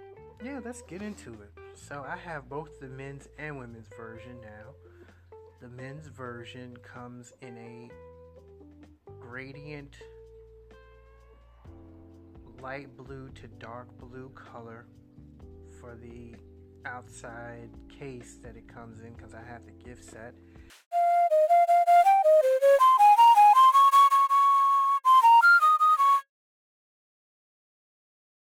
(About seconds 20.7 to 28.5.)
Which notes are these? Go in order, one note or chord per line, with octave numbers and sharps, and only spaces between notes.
F5
D#5
F5
F5
F5
G5
D#5
C5
C#5
C6
G#5
A#5
G#5
C6
C#6
C#6
C#6
C#6
C6
A#5
F6
D#6
D#6
C#6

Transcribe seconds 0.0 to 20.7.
yeah, let's get into it. So I have both the men's and women's version now. The men's version comes in a gradient light blue to dark blue color for the outside case that it comes in because I have the gift set.